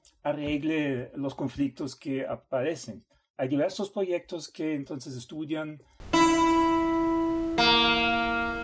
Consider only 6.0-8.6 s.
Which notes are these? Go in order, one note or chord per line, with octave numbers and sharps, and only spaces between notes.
E4
A#3